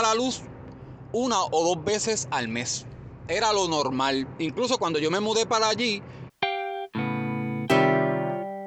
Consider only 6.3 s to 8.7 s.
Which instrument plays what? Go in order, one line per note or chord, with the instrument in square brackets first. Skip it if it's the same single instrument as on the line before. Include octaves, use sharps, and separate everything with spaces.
[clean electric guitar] G4 F5 G5
A2 C#3 B3
[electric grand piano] C3 D#3 G4 [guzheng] G3 E5 [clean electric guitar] F4 C#5 G5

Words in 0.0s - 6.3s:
la luz una o dos veces al mes. Era lo normal. Incluso cuando yo me mudé para allí,